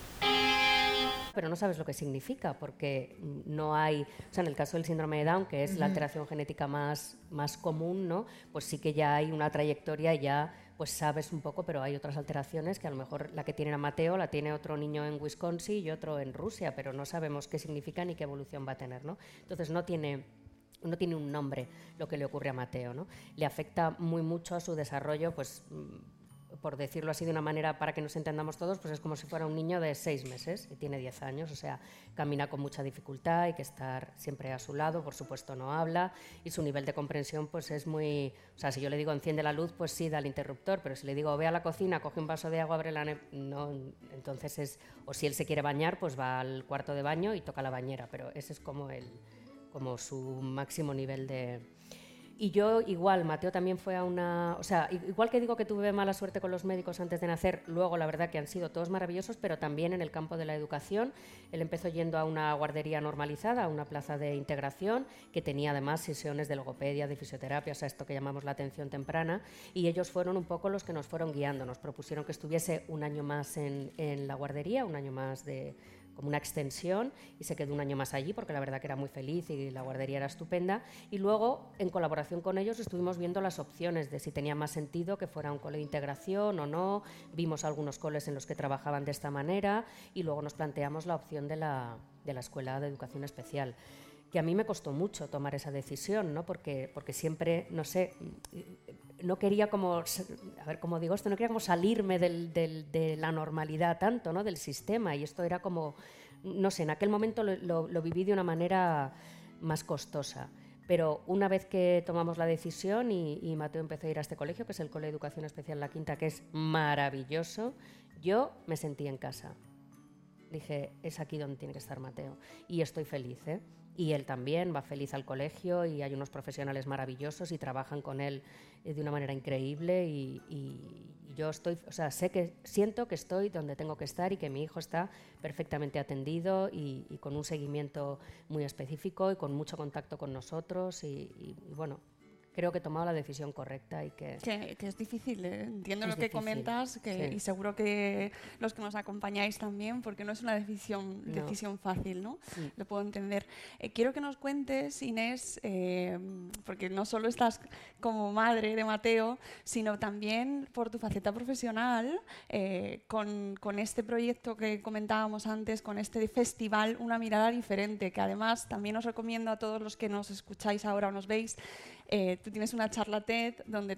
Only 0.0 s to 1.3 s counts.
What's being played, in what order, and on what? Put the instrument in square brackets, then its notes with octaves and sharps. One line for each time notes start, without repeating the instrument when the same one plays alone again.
[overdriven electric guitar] C4 [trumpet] G#4